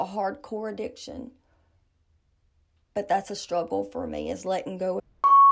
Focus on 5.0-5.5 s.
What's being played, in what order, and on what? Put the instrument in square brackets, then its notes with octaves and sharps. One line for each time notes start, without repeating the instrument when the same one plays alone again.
[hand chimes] C#6